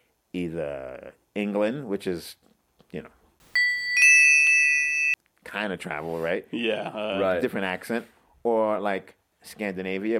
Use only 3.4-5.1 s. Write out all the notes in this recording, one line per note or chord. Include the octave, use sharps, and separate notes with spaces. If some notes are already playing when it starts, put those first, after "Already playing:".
B6
D#7
E7
E7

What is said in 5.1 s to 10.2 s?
kind of travel, right? Yeah. Uh, Right. Different accent, or like Scandinavia.